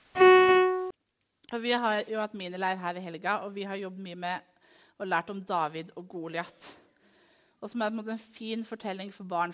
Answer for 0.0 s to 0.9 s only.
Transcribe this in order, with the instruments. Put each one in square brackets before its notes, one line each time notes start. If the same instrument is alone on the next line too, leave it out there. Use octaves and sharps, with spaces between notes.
[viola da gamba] F#4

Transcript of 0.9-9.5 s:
Og Vi har jo hatt minileir her i helga, og vi har jobbet mye med og lært om David og Goliat og som er en, en, fin fortelling for barn.